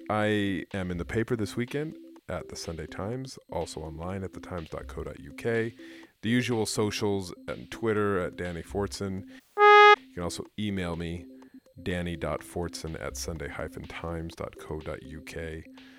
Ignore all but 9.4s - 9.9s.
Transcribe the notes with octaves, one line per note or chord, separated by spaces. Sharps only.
G#4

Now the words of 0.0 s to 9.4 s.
I am in the paper this weekend at the Sunday Times, also online at thetimes.co.uk. The usual socials and Twitter at Danny Fortson.